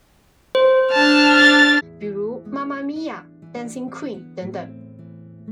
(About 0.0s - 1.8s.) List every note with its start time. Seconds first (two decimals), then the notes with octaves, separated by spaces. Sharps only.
0.55 C5
0.92 D4 A5 F6
1.36 A6